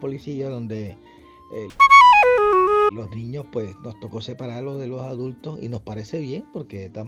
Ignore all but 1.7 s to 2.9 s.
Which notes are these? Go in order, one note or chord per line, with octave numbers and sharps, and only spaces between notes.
C#6
C#6
B5
G#5
B4
G#4
F#4
G#4